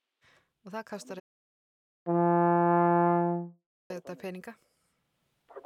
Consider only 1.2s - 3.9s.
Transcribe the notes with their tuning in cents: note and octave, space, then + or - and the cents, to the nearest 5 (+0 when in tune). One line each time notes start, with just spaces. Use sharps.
F3 -20